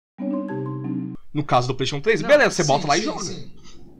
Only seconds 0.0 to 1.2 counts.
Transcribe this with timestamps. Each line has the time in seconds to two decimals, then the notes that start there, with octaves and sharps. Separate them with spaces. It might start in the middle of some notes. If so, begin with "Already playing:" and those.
0.18 G3 B3 C4 D4 C#5
0.31 D4 D#4 C#5 C6
0.49 C3 D#4 G4 A5 G#6
0.66 C6
0.84 F#3 C4 D4 D#4